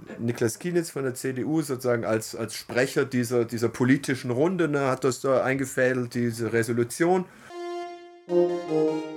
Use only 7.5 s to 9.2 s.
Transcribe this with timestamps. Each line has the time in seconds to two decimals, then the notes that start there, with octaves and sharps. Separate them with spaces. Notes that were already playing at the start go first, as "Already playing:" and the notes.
Already playing: F4
8.29 F3 D#4
8.49 F4
8.68 D#3 G#4
8.88 A#4